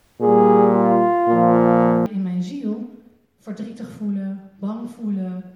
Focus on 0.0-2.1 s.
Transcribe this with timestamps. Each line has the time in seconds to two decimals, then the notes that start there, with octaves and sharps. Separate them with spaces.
0.20 A#2 G3 G#4
0.73 F4
1.27 A#2 F3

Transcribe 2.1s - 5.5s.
in mijn ziel verdrietig voelen, bang voelen,